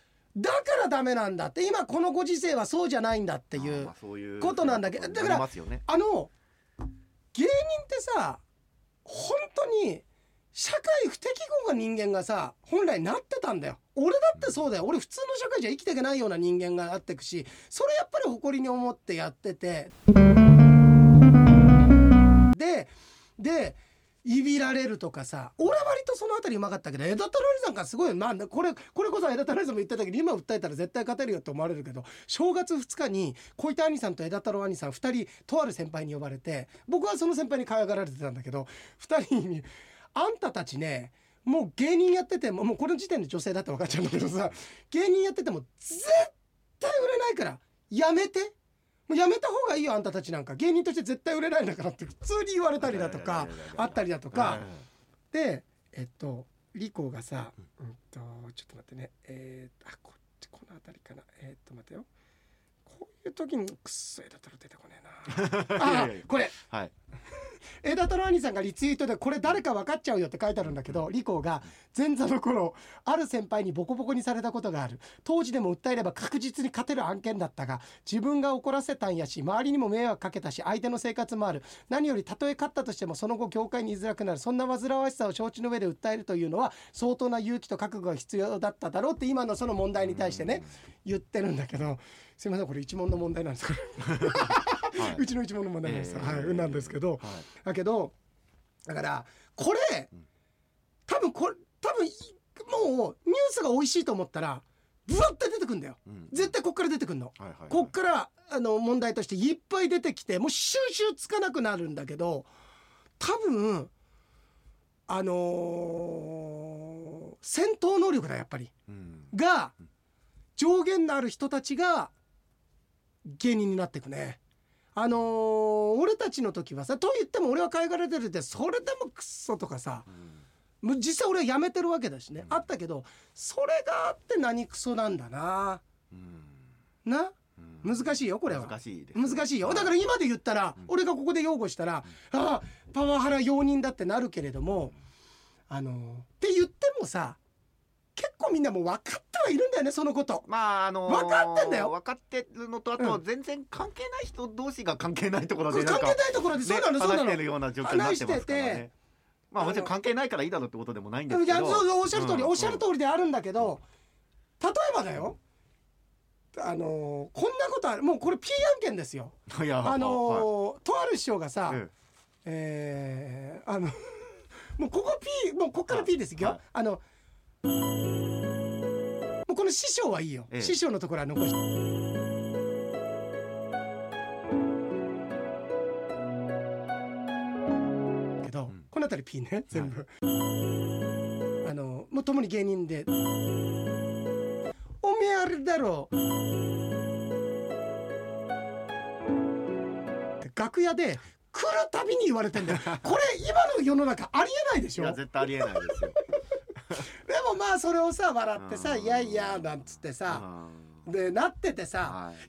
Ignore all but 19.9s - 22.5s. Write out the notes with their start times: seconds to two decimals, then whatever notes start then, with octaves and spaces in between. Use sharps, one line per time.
20.08 G#3
20.15 D2 G3
20.37 A3
20.47 D3
20.59 A#3
20.81 D2
21.14 D3
21.22 C4
21.34 B3
21.46 B1 A#3
21.68 B3
21.79 B1
21.90 C#4
22.11 B1 B3